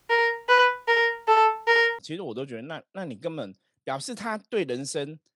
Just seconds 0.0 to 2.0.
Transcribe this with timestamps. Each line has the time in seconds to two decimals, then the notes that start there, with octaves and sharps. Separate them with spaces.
0.10 A#4
0.49 B4
0.88 A#4
1.28 A4
1.67 A#4